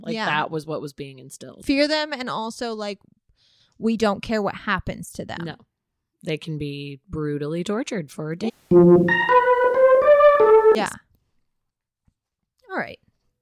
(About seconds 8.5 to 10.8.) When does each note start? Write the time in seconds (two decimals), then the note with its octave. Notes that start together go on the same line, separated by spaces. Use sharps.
8.71 F3
9.08 A#5
9.29 B4
9.74 C5
10.02 D5
10.40 A4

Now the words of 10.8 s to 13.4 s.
Yeah. All right.